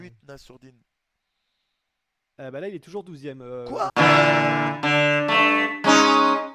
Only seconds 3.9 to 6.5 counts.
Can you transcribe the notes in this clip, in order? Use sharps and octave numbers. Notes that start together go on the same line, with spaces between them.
A#2 D3 E3
D3
G2 A3
G#3 C#4 D#4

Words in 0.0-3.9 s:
8 Nassourdine. Ah bah là, il est toujours 12ème euh, Quoi?